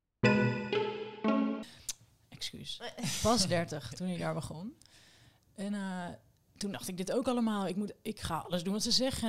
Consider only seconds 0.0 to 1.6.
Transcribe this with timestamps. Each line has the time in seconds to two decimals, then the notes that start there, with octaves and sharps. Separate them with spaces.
0.23 B2 G#3 B4 A5 D#7
0.73 G#4 A4
1.24 A3 C#4